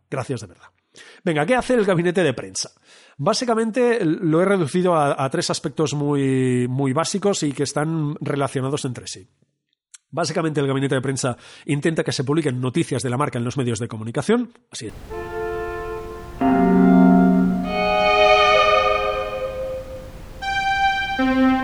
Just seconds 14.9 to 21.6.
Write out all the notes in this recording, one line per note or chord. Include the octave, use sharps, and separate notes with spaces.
F4 A4
C3 F#3 A#3 F5
G#4 D#5 F#5
C5
G5
C4